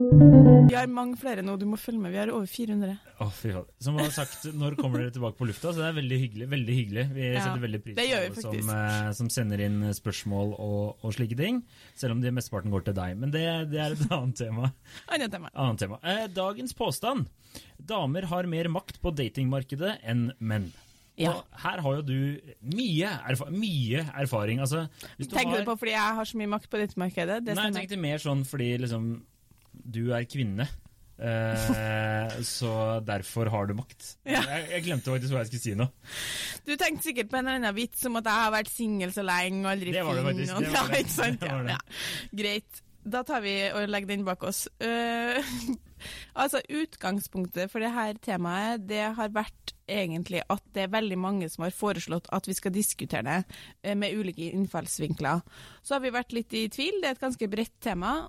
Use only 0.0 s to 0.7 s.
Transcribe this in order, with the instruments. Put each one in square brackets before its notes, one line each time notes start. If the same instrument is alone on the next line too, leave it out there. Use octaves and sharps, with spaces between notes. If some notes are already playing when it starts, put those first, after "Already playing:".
Already playing: [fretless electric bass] B3
D3
D4
D3 C4
B3